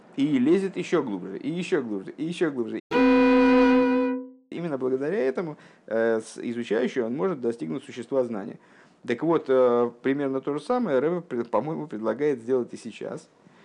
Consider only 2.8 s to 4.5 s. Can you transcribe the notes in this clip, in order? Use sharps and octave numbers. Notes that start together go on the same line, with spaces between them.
C4 B4